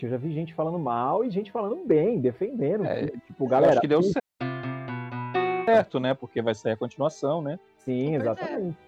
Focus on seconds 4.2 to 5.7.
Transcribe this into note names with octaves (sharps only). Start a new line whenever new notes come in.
C3 F4
C3
B2
B2
F3 F#4